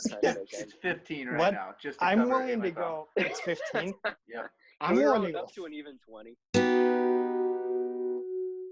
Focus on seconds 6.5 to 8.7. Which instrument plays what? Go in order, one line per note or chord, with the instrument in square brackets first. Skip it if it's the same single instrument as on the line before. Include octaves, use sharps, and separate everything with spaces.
[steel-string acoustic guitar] B3 D#4 G4 [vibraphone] F#4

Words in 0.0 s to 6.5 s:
trying to make It's 15 right What? now. Just I'm willing to MFL. go. It's fifteen. Yeah. I'm willing round to up to an even twenty.